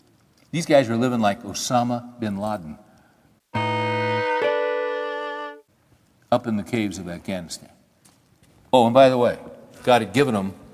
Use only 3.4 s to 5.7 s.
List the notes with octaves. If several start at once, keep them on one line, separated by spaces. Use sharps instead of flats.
A2 D#4 B4
D4 A4 D5